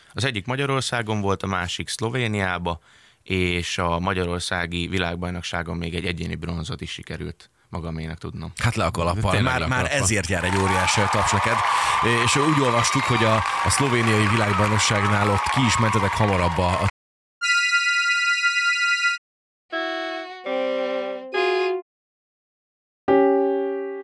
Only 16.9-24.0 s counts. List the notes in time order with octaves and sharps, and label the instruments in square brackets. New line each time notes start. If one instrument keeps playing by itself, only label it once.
[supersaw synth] F6 B6 D#7
[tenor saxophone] E4 [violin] F#4
[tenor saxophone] G3 [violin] C4
[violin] F4 D#7 [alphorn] F#4 [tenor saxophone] G#4
[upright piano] C#4 G4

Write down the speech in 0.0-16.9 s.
Az egyik Magyarországon volt, a másik Szlovéniába, és a Magyarországi világbajnokságon még egy egyéni bronzot is sikerült magaménak tudnom. Hát le a kalappal. Már, már ezért jár egy óriási taps neked. És úgy olvastuk, hogy a, a szlovéniai világbajnokságnál ott ki is mentetek hamarabb a, a